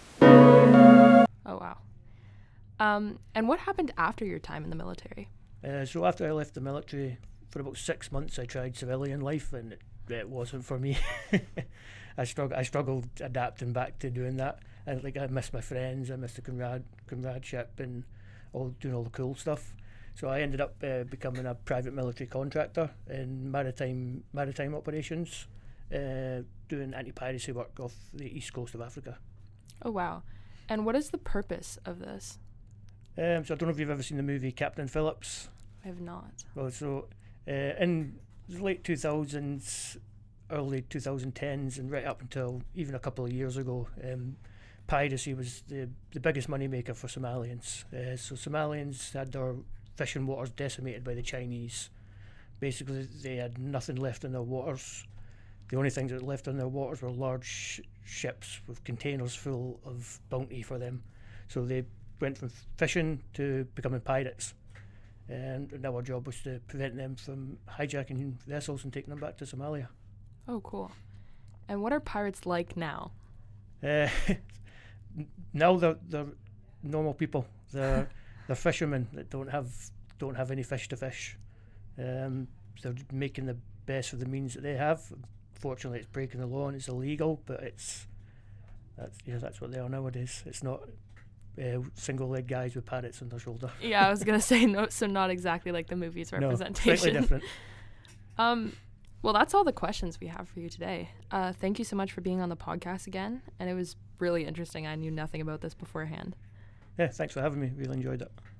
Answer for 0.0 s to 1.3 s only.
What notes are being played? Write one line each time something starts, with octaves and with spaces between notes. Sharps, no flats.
C#3 A3 B3 D#4 B4 C#5
C#5 F5